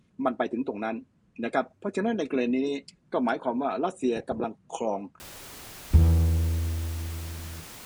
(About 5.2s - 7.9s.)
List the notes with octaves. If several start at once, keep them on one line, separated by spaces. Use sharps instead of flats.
E2 D#3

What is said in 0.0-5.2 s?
มันไปถึงตรงนั้นนะครับ เพราะฉะนั้นในกรณีนี้ก็หมายความว่ารัสเซียกำลังครอง